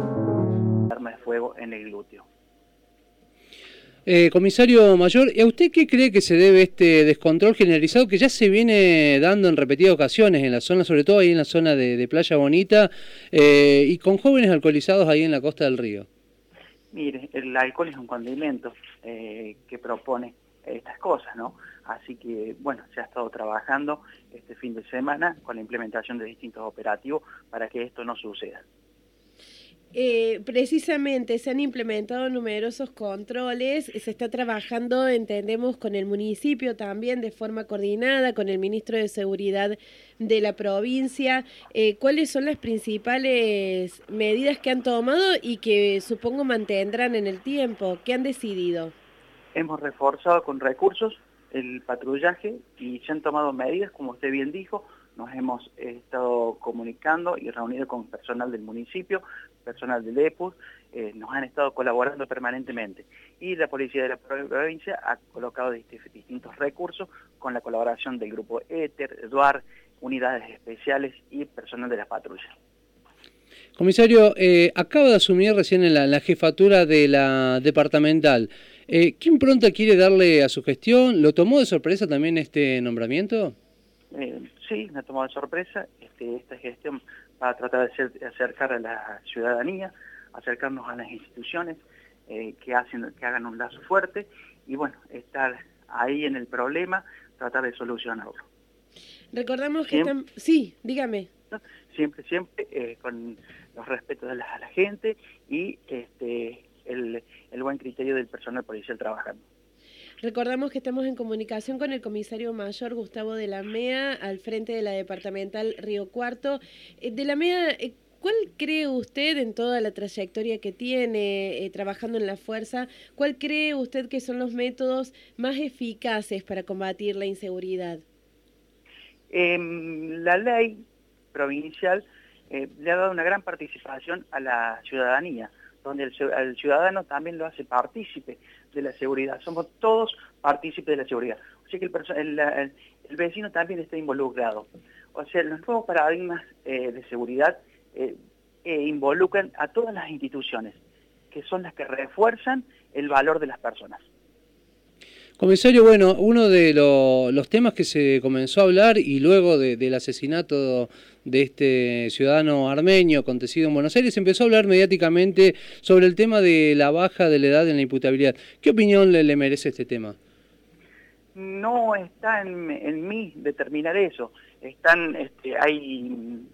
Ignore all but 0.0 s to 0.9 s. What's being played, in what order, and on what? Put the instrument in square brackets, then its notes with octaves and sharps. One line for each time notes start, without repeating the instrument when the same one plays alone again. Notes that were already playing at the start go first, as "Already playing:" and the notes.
Already playing: [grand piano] C3 G#3 A3 C4 C#4
[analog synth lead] A2
[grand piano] G#3
F#3